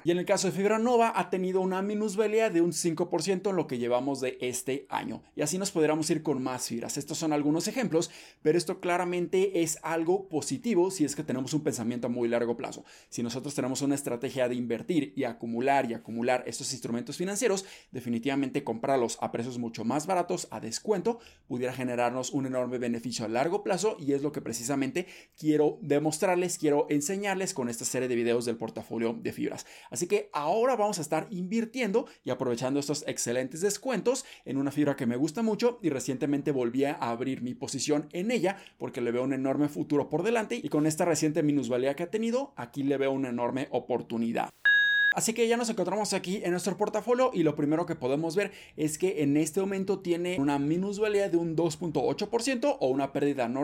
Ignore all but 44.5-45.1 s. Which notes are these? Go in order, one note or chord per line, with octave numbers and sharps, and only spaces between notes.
G#6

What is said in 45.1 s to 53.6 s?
Así que ya nos encontramos aquí en nuestro portafolio y lo primero que podemos ver es que en este momento tiene una minusvalía de un 2.8% o una pérdida no